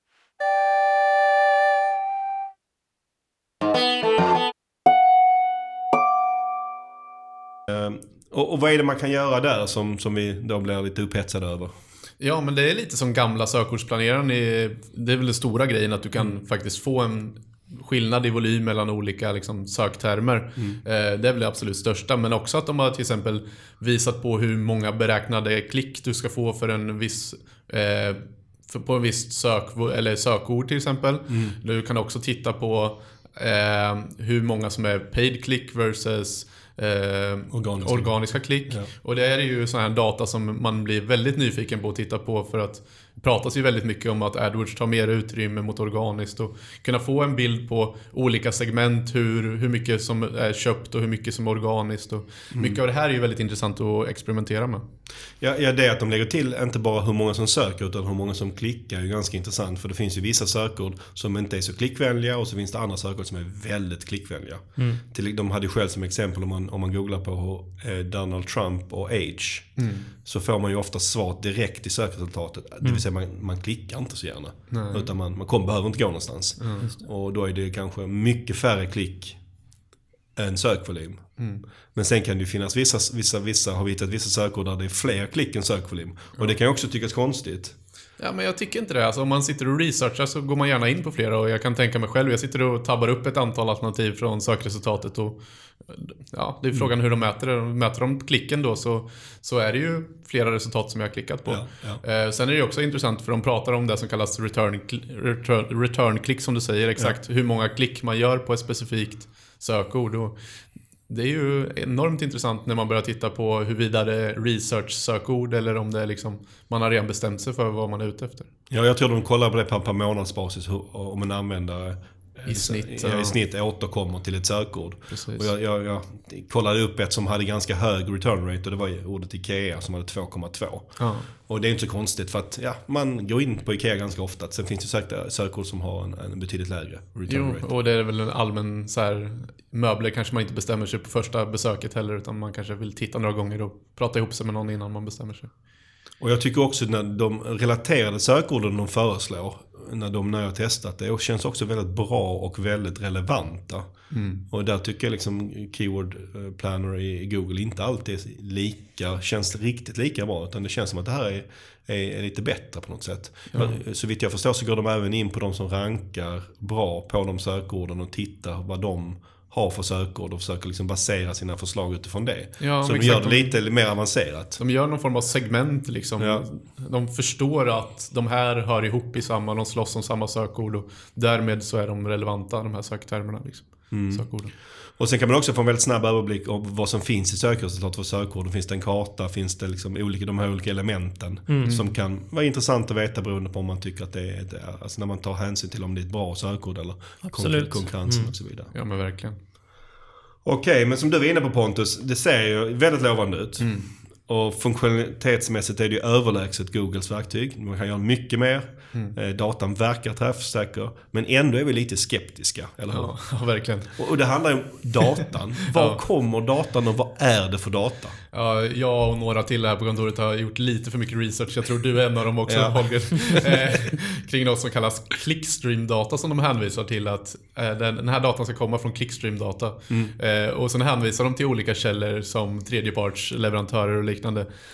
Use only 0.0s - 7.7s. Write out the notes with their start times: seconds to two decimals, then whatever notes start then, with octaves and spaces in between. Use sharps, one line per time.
0.41 D5 G5
3.61 G#2
3.74 B3
4.03 A3
4.18 F2
4.35 B3
4.86 F#5
5.93 D6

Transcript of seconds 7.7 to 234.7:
Och, och vad är det man kan göra där som, som vi då blir lite upphetsade över? Ja, men det är lite som gamla sökordsplaneraren. Det är väl den stora grejen att du kan faktiskt få en skillnad i volym mellan olika liksom, söktermer. Eh, det är väl det absolut största. Men också att de har till exempel visat på hur många beräknade klick du ska få för en viss eh, för, på en viss sök, eller sökord till exempel. Du kan också titta på eh, hur många som är paid click versus eh, Organiska. organiska. klick. Ja. Och det är ju sån här data som man blir väldigt nyfiken på att titta på för att pratas ju väldigt mycket om att AdWords tar mer utrymme mot organiskt och kunna få en bild på olika segment, hur, hur mycket som är köpt och hur mycket som är organiskt. Och Mycket av det här är ju väldigt intressant att experimentera med. Ja, ja, det att de lägger till inte bara hur många som söker utan hur många som klickar är ju ganska intressant. För det finns ju vissa sökord som inte är så klickvänliga och så finns det andra sökord som är väldigt klickvänliga. Till, de hade ju själv som exempel om man, om man googlar på eh, Donald Trump och age. Så får man ju ofta svar direkt i sökresultatet. Det vill säga man, man klickar inte så gärna. Utan man, man kom, behöver inte gå någonstans. Och då är det kanske mycket färre klick än sökvolym. Men sen kan det ju finnas vissa, vissa, vissa har vi hittat vissa sökord där det är fler klick än sökvolym. Och det kan ju också tyckas konstigt. Ja, men jag tycker inte det. Alltså, om man sitter och researchar så går man gärna in på flera och jag kan tänka mig själv, jag sitter och tabbar upp ett antal alternativ från sökresultatet och ja, det är frågan hur de mäter det. Mäter de klicken då så, så är det ju flera resultat som jag har klickat på. Ja, ja. Eh, sen är det också intressant för de pratar om det som kallas return, return, return klick som du säger, exakt hur många klick man gör på ett specifikt sökord. Och det är ju enormt intressant när man börjar titta på huruvida det är research-sökord eller om det är liksom, man har redan bestämt sig för vad man är ute efter. Ja, jag tror de kollar på det på, på månadsbasis hur, om en användare i snitt, ja, i snitt återkommer till ett sökord. Precis. Och jag, jag, jag kollade upp ett som hade ganska hög return rate och det var ordet IKEA som hade 2,2. Ja. Och det är inte så konstigt för att ja, man går in på IKEA ganska ofta. Sen finns det säkert sökord som har en, en betydligt lägre return Jo, rate. och det är väl en allmän så här, möbler kanske man inte bestämmer sig på första besöket heller utan man kanske vill titta några gånger och prata ihop sig med någon innan man bestämmer sig. Och jag tycker också när de relaterade sökorden de föreslår, när de när jag har testat det, känns också väldigt bra och väldigt relevanta. Och där tycker jag liksom Keyword eh, Planner i Google inte alltid är lika, känns riktigt lika bra. Utan det känns som att det här är, är, är lite bättre på något sätt. Så vitt jag förstår så går de även in på de som rankar bra på de sökorden och tittar vad de har för sökord och försöker liksom basera sina förslag utifrån det. Ja, så de gör det lite mer avancerat. De gör någon form av segment liksom. Ja. De förstår att de här hör ihop i samma, de slåss om samma sökord och därmed så är de relevanta, de här söktermerna. Liksom. Sökorden. Och sen kan man också få en väldigt snabb överblick av vad som finns i sökresultat för sökord. Finns det en karta? Finns det liksom olika, de här olika elementen? Som kan vara intressant att veta beroende på om man tycker att det är, ett- alltså när man tar hänsyn till om det är ett bra sökord eller Absolut. konkurrensen och så vidare. Ja men verkligen. Okej, men som du var inne på Pontus, det ser ju väldigt lovande ut. Och funktionalitetsmässigt är det ju överlägset Googles verktyg. Man kan göra mycket mer. Eh, Datan verkar träffsäker. Men ändå är vi lite skeptiska, eller hur? Ja, ja verkligen. Och- det handlar ju om datan. Var kommer datan och vad är det för data? Ja, jag och några till här på kontoret har gjort lite för mycket research. Jag tror du är en av dem också Ja. Holger. Eh, kring något som kallas clickstream-data som de hänvisar till att eh, den, den här datan ska komma från clickstream-data. Eh, och sen hänvisar de till olika källor som tredjepartsleverantörer och liknande.